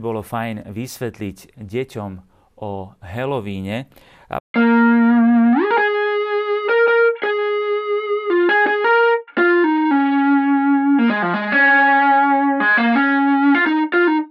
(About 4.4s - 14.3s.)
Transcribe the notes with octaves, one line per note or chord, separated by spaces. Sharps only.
A#3
G#4
A#4
G#4
A#4
A#4
G#4
F4
G#4
G#4
A#4
F4
D#4
C#4
A#3
G#3
F3
G#3
C#4
G#3
A#3
C#4
F4
D#4
F4
D#4